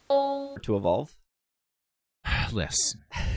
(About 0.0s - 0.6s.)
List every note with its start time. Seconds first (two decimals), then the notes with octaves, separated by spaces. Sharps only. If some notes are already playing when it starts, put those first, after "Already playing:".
0.10 C#4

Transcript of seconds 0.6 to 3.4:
it to evolve. Listen,